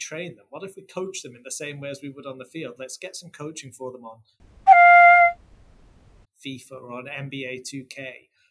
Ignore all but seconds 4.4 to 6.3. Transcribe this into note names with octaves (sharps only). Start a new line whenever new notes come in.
G5
F5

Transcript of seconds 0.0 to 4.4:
train them? What if we coach them in the same way as we would on the field? Let's get some coaching for them on